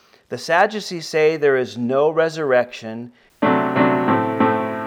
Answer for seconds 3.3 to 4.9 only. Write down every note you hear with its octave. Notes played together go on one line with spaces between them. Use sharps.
C3 F#3 A3 D4
C3 F#3 A3 D4
A2 A3 C4
A2 A3 C4